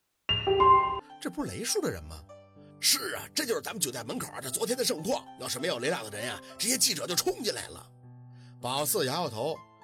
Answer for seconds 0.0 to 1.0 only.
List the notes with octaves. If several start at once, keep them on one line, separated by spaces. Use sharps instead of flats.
F7
G4
C6